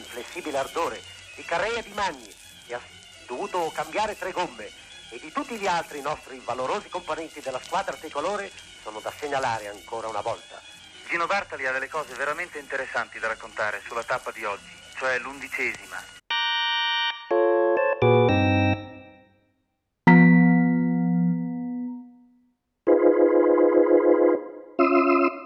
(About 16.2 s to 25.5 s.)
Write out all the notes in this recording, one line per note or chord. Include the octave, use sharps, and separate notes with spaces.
A#5 D6 F#6 G6 A#6
F4 A4 C#5
C5 C#5 A5
A#2 F#4 G#4 B4 D6
G2 C4 D#4 G5 E6 A#6
F3 B3 A#5 B6
D#4 F4 G#4 B4 C5
C#4 F4 E5 C6 D#6 E6